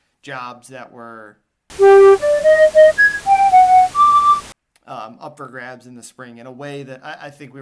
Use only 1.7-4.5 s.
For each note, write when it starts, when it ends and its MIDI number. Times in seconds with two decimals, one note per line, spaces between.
1.80 2.14 67
2.20 2.39 74
2.43 2.63 75
2.75 2.89 75
2.97 3.16 92
3.28 3.50 79
3.51 3.84 78
3.95 4.36 86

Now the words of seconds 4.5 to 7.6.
um, up for grabs in the spring in a way that I, I think we